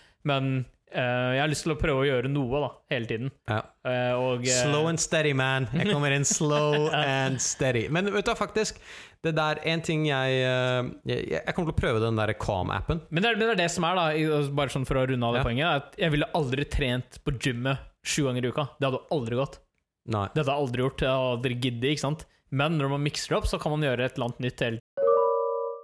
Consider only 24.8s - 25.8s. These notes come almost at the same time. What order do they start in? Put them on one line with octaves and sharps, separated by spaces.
C#5 A#4 D6 D5 B5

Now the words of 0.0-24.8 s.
Men uh, jeg har lyst til å prøve å gjøre noe da, hele tiden. Ja. Uh, og, Slow and steady, man. Jeg kommer inn slow and steady. Men vet du faktisk Det der en ting jeg Jeg, jeg kommer til å prøve den der Calm-appen. Men men det er det som er, da, bare sånn for å runde av det Ja. poenget, jeg ville aldri trent på gymmet sju ganger i uka. Det hadde aldri gått. Nei. Dette har jeg aldri gjort. Jeg har aldri giddet, ikke sant? Men når man mikser det opp, så kan man gjøre et eller annet nytt hele